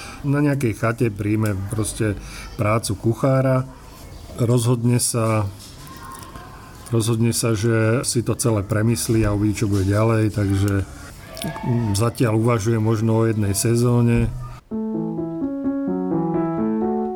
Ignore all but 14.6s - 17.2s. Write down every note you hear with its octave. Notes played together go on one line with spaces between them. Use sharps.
A3
E3
E4
C#4
C#4
F#3
E3
E4
A3
F#4